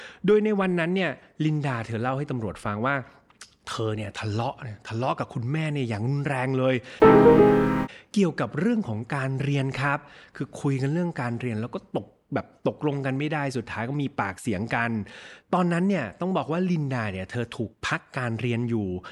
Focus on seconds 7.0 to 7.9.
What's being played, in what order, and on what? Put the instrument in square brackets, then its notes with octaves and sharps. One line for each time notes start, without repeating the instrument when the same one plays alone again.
[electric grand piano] C3 E3 G#3 C4 D#4 [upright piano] A4
[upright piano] G#4
A#4
G#4